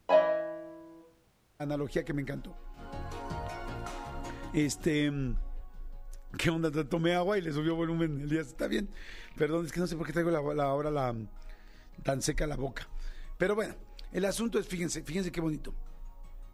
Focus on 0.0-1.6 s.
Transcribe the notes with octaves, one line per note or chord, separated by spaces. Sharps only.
E3 D#5 E5 G#5 B5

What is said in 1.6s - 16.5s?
analogía que me encantó. Este... ¿Qué onda? Tomé agua y le subió volumen el día. Está bien. Perdón, es que no sé por qué traigo la, ahora la, tan seca la boca. Pero bueno, el asunto es, fíjense, fíjense qué bonito.